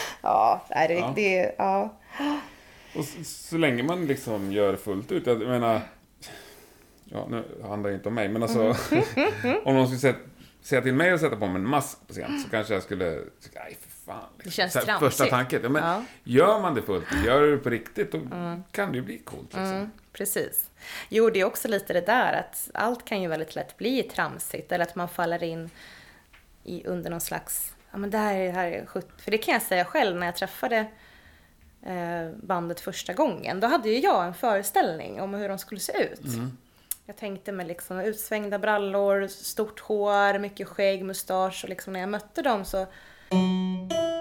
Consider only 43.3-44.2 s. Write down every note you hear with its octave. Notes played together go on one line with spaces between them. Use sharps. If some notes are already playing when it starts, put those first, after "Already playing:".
F#3
E4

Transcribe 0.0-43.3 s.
Ja, nej, det, Ja. det ja. Och så, så länge man liksom gör fullt ut. Jag menar... Ja, nu handlar det inte om mig, men alltså... om någon skulle säga, säga till mig att sätta på mig en mask på scen så kanske jag skulle... tycka, Nej, för fan. liksom. Det känns Så här. Första tanken. Ja, men Ja. Gör man det fullt gör du det på riktigt, då kan det ju bli coolt. Liksom. Mm, precis. Jo, det är också lite det där att allt kan ju väldigt lätt bli tramsigt. Eller att man faller in i, under någon slags... Ja, men det här, är- det här är 70... För det kan jag säga själv när jag träffade eh, bandet första gången. Då hade ju jag en föreställning om hur de skulle se ut. Jag tänkte mig liksom utsvängda brallor, stort hår, mycket skägg, mustasch och liksom när jag mötte dem så,